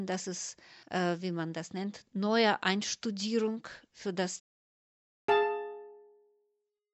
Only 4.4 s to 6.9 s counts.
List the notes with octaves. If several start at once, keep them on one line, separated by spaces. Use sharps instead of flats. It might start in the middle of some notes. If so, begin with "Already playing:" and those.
G#4 F5 A5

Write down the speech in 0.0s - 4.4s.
das ist, äh, wie man das nennt, neue Einstudierung für das